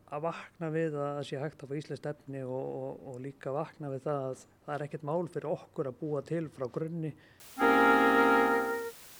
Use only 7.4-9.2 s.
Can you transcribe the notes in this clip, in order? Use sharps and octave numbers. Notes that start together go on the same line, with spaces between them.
C2 A#3 C4 C#4 G#4 A#4